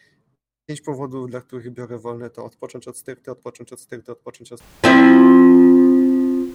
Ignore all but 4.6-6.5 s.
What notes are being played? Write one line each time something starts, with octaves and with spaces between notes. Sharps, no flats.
F3 C4 E4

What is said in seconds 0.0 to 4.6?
Pięć powodów, dla których biorę wolne, to odpocząć od styrty, odpocząć od styrty, odpocząć od